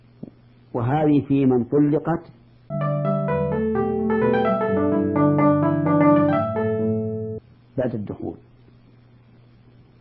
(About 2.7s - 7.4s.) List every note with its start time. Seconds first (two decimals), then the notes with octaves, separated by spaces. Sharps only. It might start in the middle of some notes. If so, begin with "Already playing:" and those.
Already playing: D3 G3 E5
2.81 D3 D5
3.05 G3 E5
3.28 E2 B4
3.52 A3 A4
3.75 B2 G4
3.99 A3
4.10 A4
4.22 B2 B4
4.34 G5
4.45 G3 E5
4.61 A4
4.69 G2
4.77 D4
4.92 G2 E4
5.16 D3 D4
5.39 G2 D4
5.62 E3 E4
5.86 E3 D4
6.01 D4
6.09 G2
6.16 D5
6.28 G5
6.33 A2 E5
6.55 A2 A4
6.79 A2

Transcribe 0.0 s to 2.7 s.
وهذه في من طلقت